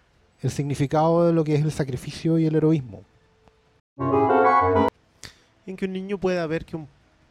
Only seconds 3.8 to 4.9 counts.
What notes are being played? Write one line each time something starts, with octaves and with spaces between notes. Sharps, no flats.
F#2 C3 C#4 F4 C#5
A2 C#4 E4 G4 G#4
C4 F#4 A4 C5 F5 F#5
F#5 G#5 B5 C#6
F#2
A3 C#4 G#4 A#4 B4